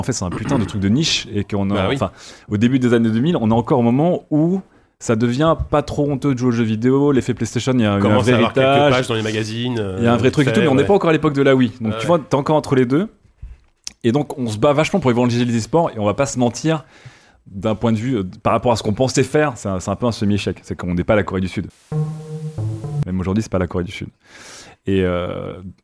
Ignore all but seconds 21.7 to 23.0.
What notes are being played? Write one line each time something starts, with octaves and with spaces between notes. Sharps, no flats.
D#3
A2
D3